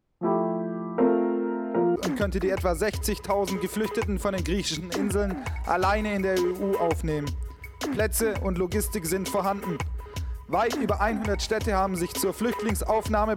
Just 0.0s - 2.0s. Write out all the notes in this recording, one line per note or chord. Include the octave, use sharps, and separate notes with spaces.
F3 A3 E4 G4
A3 C4 F4 A#4
F3 A#3 F4 A#4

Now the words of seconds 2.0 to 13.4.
und könnte die etwa 60.000 Geflüchteten von den griechischen Inseln alleine in der EU aufnehmen. Plätze und Logistik sind vorhanden. Weit über 100 Städte haben sich zur Flüchtlingsaufnahme